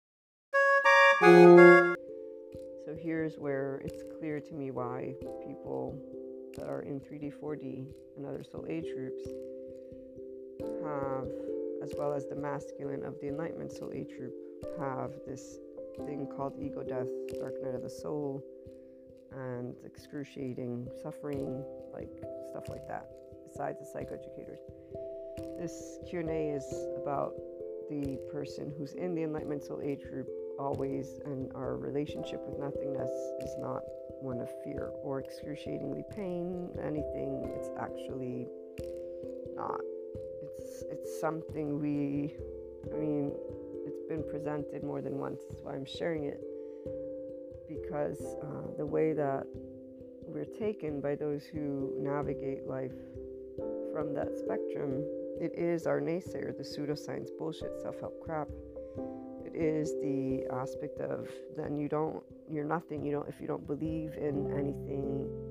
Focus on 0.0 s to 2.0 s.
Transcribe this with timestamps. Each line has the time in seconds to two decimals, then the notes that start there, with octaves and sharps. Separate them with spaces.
0.54 C#5
0.85 C#5 A#5 D6
1.22 F3 G#4 F#5 G#5
1.57 C#5 F5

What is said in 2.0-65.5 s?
So here's where it's clear to me why people that are in 3D, 4D, and other soul age groups have, as well as the masculine of the Enlightenment soul age group, have this thing called ego death, dark night of the soul, and excruciating suffering, like stuff like that. Besides the psychoeducators, this Q&A is about the person who's in the Enlightenment soul age group always, and our relationship with nothingness is not one of fear or excruciatingly pain, anything. It's actually not. It's something we. I mean, it's been presented more than once. That's why I'm sharing it because uh, the way that we're taken by those who navigate life from that spectrum, it is our naysayer, the pseudoscience bullshit, self-help crap it is the aspect of then you don't you're nothing you don't if you don't believe in anything